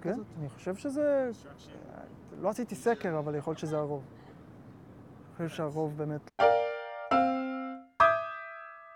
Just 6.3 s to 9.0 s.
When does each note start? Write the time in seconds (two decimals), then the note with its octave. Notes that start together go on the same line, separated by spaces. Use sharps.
6.39 A#4 D5 F5 G5
7.11 C4 F5 E6
8.00 E5 D6 D#6 G6 G#6